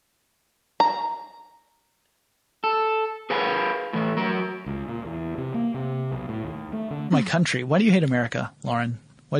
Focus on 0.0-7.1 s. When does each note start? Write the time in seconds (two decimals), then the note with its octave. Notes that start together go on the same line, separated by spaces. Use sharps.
0.80 A#5
2.64 A4
3.30 G#4 A#4 B4 F5 G#5
3.93 A2 E3 A3
4.17 F#3 A#4
4.66 C#2
4.88 A#2
5.05 E2
5.38 C3
5.54 A#3
5.74 C3
6.11 B1
6.29 A2
6.44 D#2
6.73 A3
6.91 D3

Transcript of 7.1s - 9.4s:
my country. Why do you hate America, Lauren? Why